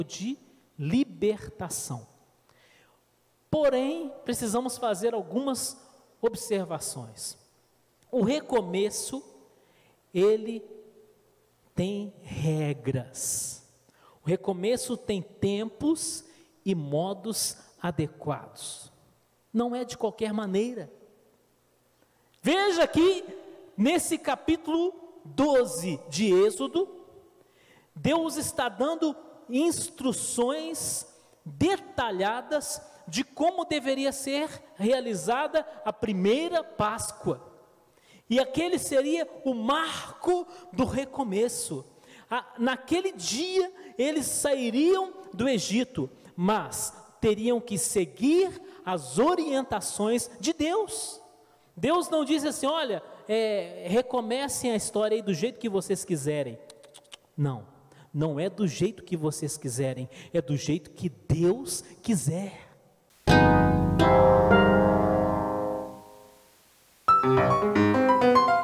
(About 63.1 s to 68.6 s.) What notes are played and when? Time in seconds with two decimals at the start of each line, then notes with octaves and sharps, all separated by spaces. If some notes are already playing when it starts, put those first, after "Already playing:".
63.27 G1 F2 G#3 B3 D#4
63.99 G#2 C3 C4 E4
64.51 G3 A#4 F5
67.08 E6
67.23 C3
67.37 B1
67.50 C#6
67.62 G#3
67.75 G#2
67.94 C4
68.09 B5
68.21 B3
68.35 C6
68.48 F5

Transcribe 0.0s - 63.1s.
de libertação. Porém, precisamos fazer algumas observações. O recomeço, ele tem regras. O recomeço tem tempos e modos adequados. Não é de qualquer maneira. Veja aqui, nesse capítulo 12 de Êxodo, Deus está dando instruções detalhadas de como deveria ser realizada a primeira Páscoa. E aquele seria o marco do recomeço. naquele dia eles sairiam do Egito, mas teriam que seguir as orientações de Deus. Deus não diz assim: olha, é, recomecem a história aí do jeito que vocês quiserem. Não, não é do jeito que vocês quiserem, é do jeito que Deus quiser.